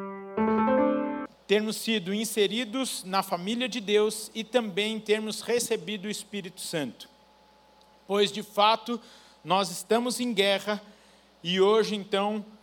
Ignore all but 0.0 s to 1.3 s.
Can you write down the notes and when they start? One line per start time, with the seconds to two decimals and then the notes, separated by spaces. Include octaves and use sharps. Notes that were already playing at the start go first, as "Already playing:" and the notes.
Already playing: G3
0.37 A3
0.47 A3
0.58 A3
0.67 C4
0.78 D4